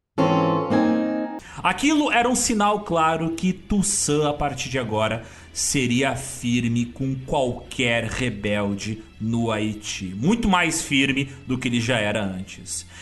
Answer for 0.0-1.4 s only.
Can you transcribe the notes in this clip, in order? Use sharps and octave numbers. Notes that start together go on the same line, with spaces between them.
G#2 E3 C4 C#4 F4 A4
A#3 C4 D#4 G#5